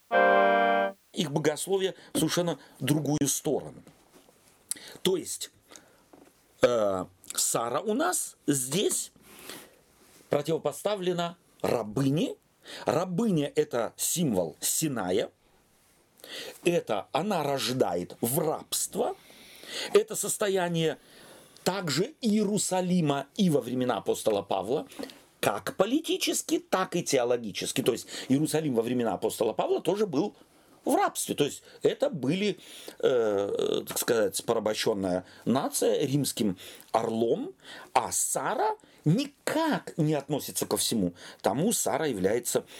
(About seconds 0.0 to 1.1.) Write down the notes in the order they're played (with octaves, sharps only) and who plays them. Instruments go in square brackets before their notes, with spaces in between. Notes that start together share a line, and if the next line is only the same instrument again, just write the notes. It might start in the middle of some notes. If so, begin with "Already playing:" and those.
[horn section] G2 G3 A#3 C5